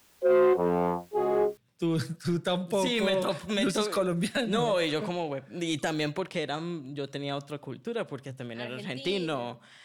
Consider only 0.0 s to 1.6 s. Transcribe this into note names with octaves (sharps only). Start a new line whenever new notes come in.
F#4 C5
F2
C#2 G#3 F#4 G#4